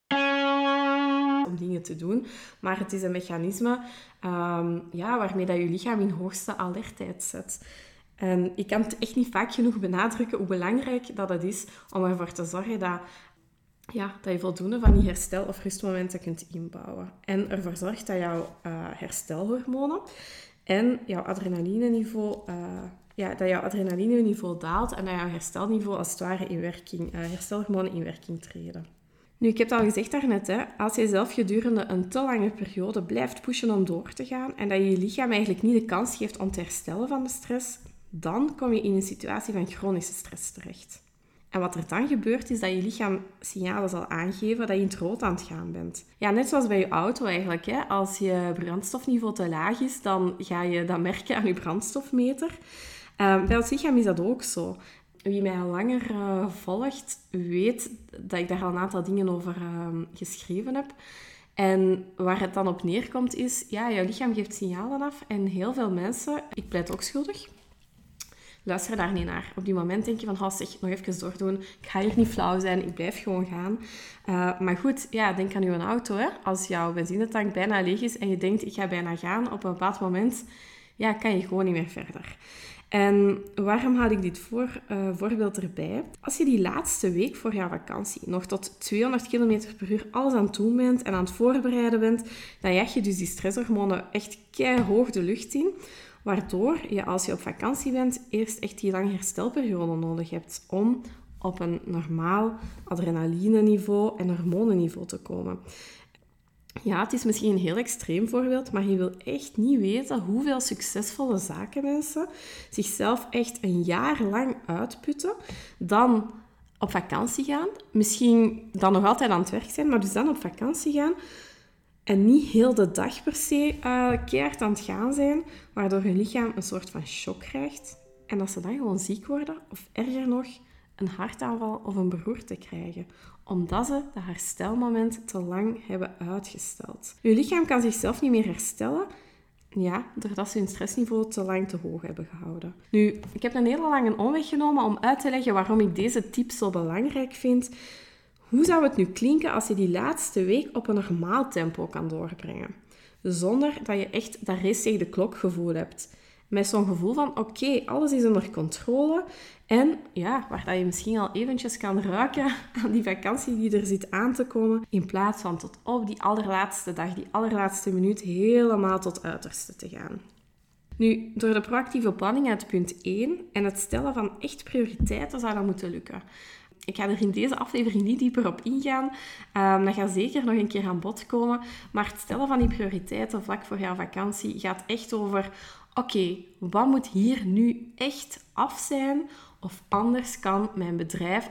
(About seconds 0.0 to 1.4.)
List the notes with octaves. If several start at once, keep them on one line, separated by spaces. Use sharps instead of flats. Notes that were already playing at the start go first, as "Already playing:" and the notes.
C#4